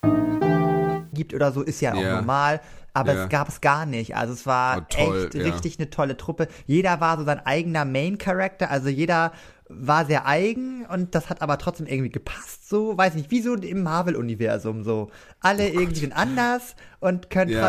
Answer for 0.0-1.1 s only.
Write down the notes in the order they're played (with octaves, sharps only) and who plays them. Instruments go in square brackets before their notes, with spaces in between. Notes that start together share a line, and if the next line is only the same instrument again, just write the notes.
[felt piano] A#1 [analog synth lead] D#4
[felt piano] D2 E3 [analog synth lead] G4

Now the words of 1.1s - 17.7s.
gibt oder so, ist ja auch yeah. normal. Aber yeah. es gab es gar nicht. Also es war oh, toll, echt ja. richtig eine tolle Truppe. Jeder war so sein eigener Main-Character, also jeder war sehr eigen und das hat aber trotzdem irgendwie gepasst, so, weiß nicht, wie so im Marvel-Universum, so. Alle oh irgendwie sind anders und können ja.